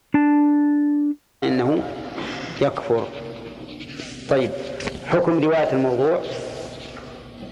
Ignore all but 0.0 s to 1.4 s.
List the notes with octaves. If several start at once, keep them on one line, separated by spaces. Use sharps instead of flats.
D4 A5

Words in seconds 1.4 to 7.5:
إنه يكفر. طيب حكم رواية الموضوع؟